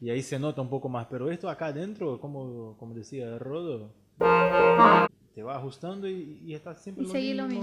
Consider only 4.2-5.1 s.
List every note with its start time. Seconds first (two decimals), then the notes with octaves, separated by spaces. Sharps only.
4.21 F3 A#4
4.40 C#5
4.50 F3 C#5
4.59 A#4
4.78 A#3 D#4
4.85 G#3
4.92 F3